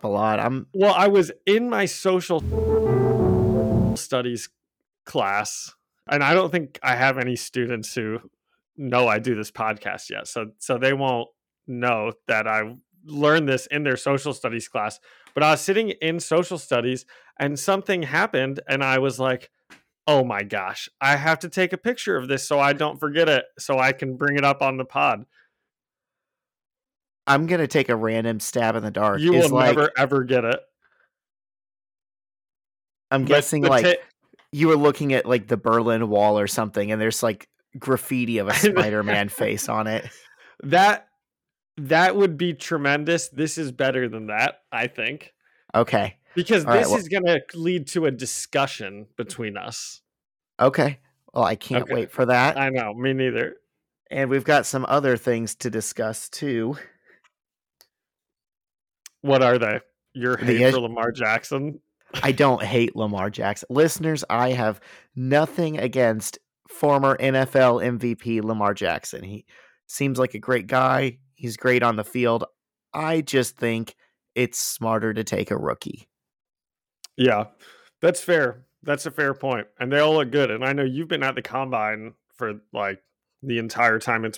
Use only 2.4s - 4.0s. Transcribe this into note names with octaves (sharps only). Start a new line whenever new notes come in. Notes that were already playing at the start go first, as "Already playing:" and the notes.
Already playing: E1
A3 A4
A3 A4
B2 G4
A3
B1 F#4
A2
A2 C5
B1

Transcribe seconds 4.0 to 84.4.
studies class, and I don't think I have any students who know I do this podcast yet. So so they won't know that I learned this in their social studies class. But I was sitting in social studies and something happened and I was like, "Oh my gosh, I have to take a picture of this so I don't forget it so I can bring it up on the pod." I'm gonna take a random stab in the dark. You will like never ever get it. I'm But guessing like ta- you were looking at like the Berlin Wall or something, and there's like graffiti of a Spider-Man face on it. that that would be tremendous. This is better than that, I think. Okay, Because All right, this well- is going to lead to a discussion between us. okay. Well, I can't Okay. wait for that. I know, me neither. And we've got some other things to discuss too. What are they? Your The hate ed- for Lamar Jackson? I don't hate Lamar Jackson. Listeners, I have nothing against former NFL MVP Lamar Jackson. He seems like a great guy. He's great on the field. I just think it's smarter to take a rookie. Yeah, that's fair. That's a fair point. And they all look good. And I know you've been at the combine for like the entire time it's